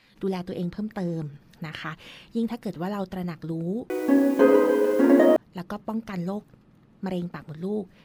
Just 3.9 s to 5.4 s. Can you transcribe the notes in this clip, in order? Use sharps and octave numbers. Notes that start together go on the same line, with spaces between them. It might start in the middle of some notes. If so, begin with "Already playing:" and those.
Already playing: D#4 F#4 B4
C#4 C#5
D#4 G#4 B4 C5
B4
C5
C5
C#4 F4 A#4 C#5
C#4 C#5
D#4 D#5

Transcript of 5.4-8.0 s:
แล้วก็ป้องกันโรคมะเร็งปากมดลูก